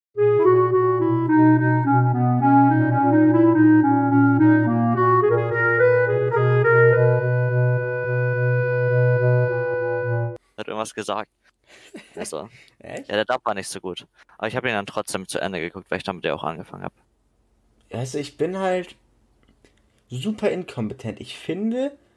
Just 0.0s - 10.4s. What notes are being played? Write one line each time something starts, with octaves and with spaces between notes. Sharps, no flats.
A#2 G#4
E4
A#2 F#4
A#2 F#4
B2 E4
B2 D#4
B2 D#4
B2 C#4
C#4
B2 B3
B2 C#4
A#2 D#4
C#4
A#2
D#4
A#2
E4
A#2 D#4
A#2 C#4
A#2 C#4
A#2 D#4
A#2 A#3
A#2 F#4
A#2 G#4
A#4
G#4
A#2 A#4
A#2 B4
B2 G#4
A#4
B2 G#4
B2 A#4
B2 B4
B2
B2
B2
B2
B2
B2
B2
B2
A#2
A#2
A#2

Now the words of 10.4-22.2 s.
hat irgendwas gesagt. Also, Echt? ja, der Dub war nicht so gut. Aber ich habe ihn dann trotzdem zu Ende geguckt, weil ich damit ja auch angefangen habe. Also ich bin halt super inkompetent. Ich finde